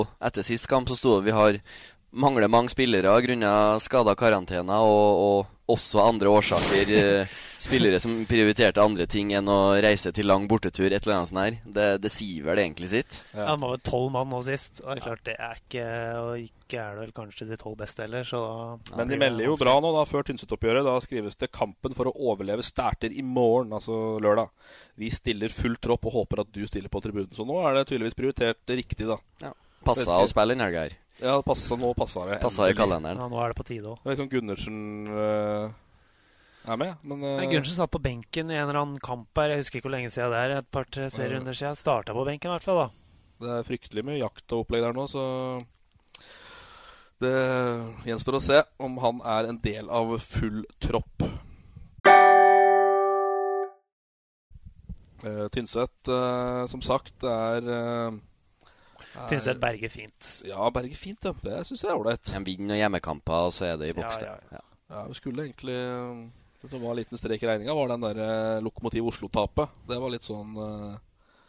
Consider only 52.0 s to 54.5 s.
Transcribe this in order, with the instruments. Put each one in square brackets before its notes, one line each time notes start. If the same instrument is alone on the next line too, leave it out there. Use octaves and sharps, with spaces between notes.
[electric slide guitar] G4 D5 F#5 G5